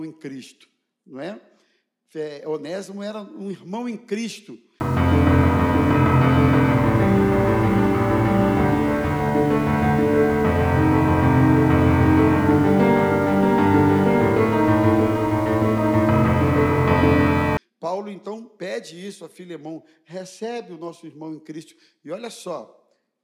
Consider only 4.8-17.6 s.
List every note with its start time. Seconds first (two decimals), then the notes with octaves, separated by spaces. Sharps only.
4.81 F1
4.97 F2
5.12 D3
5.27 F1
5.43 F1
5.59 F2
5.75 D3
5.91 F1
6.06 F1
6.21 F2
6.37 D3
6.53 F1
6.68 A#1
6.84 A2
7.00 G3
7.15 D4
7.32 A#1
7.47 A2
7.63 G3
7.78 D4
7.94 A#1
8.10 A2
8.25 G3
8.41 D4
8.57 D2
8.72 D3
8.88 A3
9.04 D2
9.20 D2
9.35 D3
9.50 A3
9.67 D2
9.82 D2
9.98 D3
10.13 A3
10.30 D2
10.44 F2
10.60 C3
10.76 D#3
10.92 A3
11.08 F2
11.23 C3
11.39 D#3
11.55 A3
11.70 F2
11.86 C3
12.01 D#3
12.17 A3
12.33 G2
12.49 D3
12.64 G3
12.80 A#3
12.96 G2
13.11 D3
13.27 G3
13.42 A#3
13.58 G2
13.74 D3
13.89 G3
14.06 A#3
14.21 A2
14.36 A3
14.52 D#4
14.68 A2
14.83 A2
14.99 A3
15.15 D#4
15.31 A2
15.46 A2
15.62 A3
15.78 D#4
15.94 A2
16.09 F1
16.25 F2
16.40 D3
16.56 A3
16.71 F1
16.87 F2
17.03 D3
17.18 A3